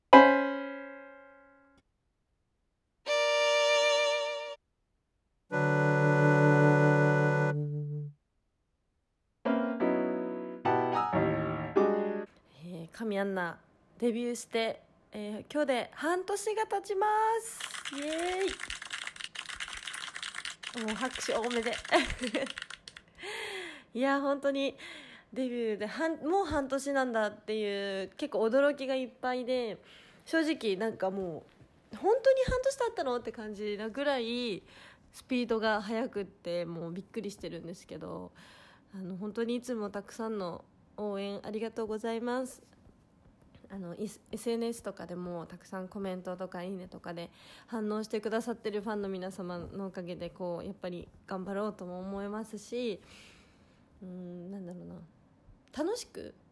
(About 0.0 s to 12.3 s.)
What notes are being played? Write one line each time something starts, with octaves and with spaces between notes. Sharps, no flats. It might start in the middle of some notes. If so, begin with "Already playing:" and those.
C#4 C5 G#5 B5
A#4 D5
D3 F#3 D4 B4
A#3 C4 C#4 B4 E5 F6
F#3 B3 C#4 D#4 E4
B2 B3 E4 G4 F#5 A5
F#5 G#5 A#5 D#6 E6
A1 D#2
G3 G#3 D4 F#4 G#4 D6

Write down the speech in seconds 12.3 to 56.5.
えー、神アンナデビューして、えー今日で半年が経ちますイエーイもう拍手多めで。いや、本当に、デビューで半、もう半年なんだっていう、結構驚きがいっぱいで、正直なんかもう、本当に半年経ったのって感じなぐらい、スピードが速くって、もうびっくりしてるんですけど、あの、本当にいつもたくさんの応援ありがとうございます。あの SNS とかでもたくさんコメントとかいいねとかで 反応してくださってるファンの皆様のおかげでこうやっぱり頑張ろうとも思いますしうんなんだろうな。楽しく